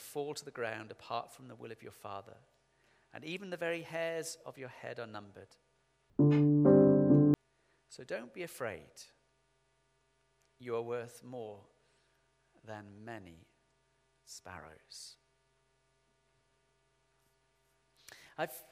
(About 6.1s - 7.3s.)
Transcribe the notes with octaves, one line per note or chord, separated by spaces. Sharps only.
D3
G3 C4 G4 D5
D3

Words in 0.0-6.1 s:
fall to the ground apart from the will of your Father. And even the very hairs of your head are numbered.